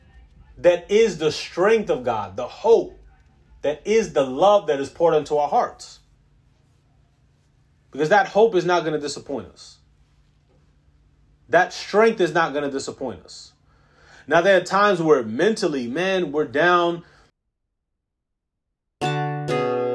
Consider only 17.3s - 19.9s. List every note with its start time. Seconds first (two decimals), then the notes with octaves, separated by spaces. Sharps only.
19.01 D3 F#4 A5 D6
19.48 B2 C#4 G#4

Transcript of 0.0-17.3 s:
that is the strength of God, the hope that is the love that is poured into our hearts. Because that hope is not going to disappoint us. That strength is not going to disappoint us. Now, there are times where mentally, man, we're down.